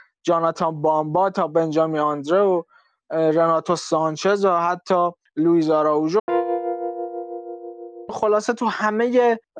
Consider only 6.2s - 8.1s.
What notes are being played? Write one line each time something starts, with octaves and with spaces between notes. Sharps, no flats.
F4 A#4 B4 F5